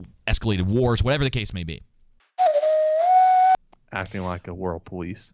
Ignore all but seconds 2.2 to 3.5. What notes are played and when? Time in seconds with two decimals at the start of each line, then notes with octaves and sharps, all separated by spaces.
2.39 F#5
2.47 D#5
2.53 D5
2.61 D#5
3.07 F#5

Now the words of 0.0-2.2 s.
escalated wars whatever the case may be.